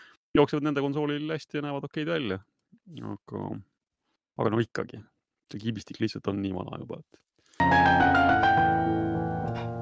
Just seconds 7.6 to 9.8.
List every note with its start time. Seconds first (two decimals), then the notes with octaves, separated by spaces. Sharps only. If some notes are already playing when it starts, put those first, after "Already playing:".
Already playing: F2 C#3 F3 A#5 A#6
7.71 F2 G#5 G#6
7.85 G5 G6
8.00 C#3 F3 F#5 F#6
8.15 F5 F6
8.29 A2 F#5 F#6
8.43 G5 G6
8.57 E3 G5 G6
8.86 A2
9.15 E3
9.43 A#2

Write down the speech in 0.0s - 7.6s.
jooksevad nende konsoolil hästi ja näevad okeid välja. aga, aga no ikkagi, see kiibistik lihtsalt on nii vana juba, et